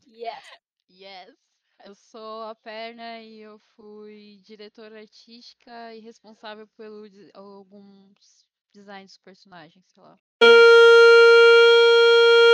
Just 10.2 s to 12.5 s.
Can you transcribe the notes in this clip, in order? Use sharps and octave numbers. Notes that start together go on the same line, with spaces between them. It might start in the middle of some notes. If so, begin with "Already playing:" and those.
A#4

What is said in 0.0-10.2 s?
Yes. Yes. Eu sou a Perna e eu fui diretora artística e responsável pelo alguns designs dos personagens, sei lá.